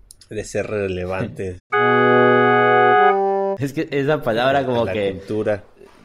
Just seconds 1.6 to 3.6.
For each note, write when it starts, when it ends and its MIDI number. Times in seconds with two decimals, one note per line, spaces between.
1.73 2.91 47
1.73 3.09 68
1.73 3.09 78
2.94 3.53 55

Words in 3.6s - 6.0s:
es que esa palabra como la que cultura